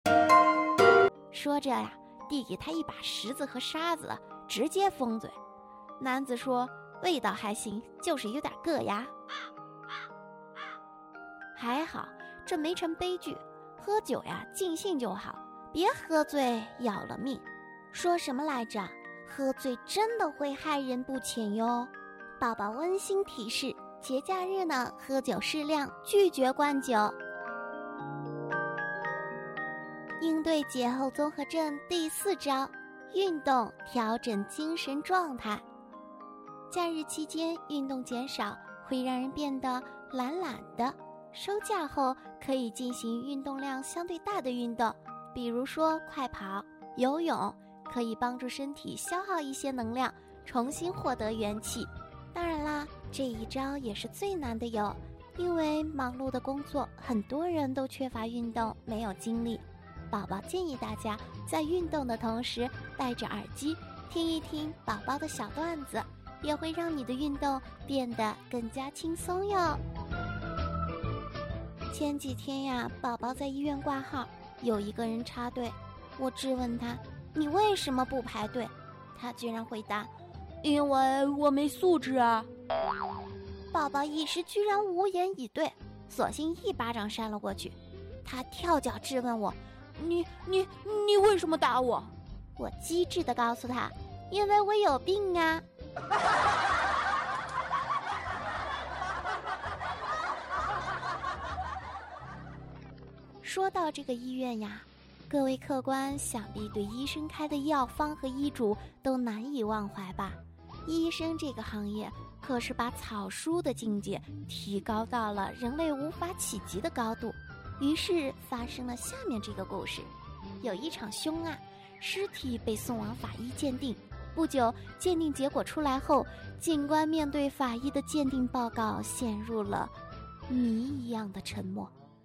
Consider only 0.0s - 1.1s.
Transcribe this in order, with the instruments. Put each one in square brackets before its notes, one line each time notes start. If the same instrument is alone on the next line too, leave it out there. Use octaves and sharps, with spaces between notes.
[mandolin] A#3 [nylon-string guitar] D#4
[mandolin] C6
[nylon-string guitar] F#4 G4 A#4 [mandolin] B4 F5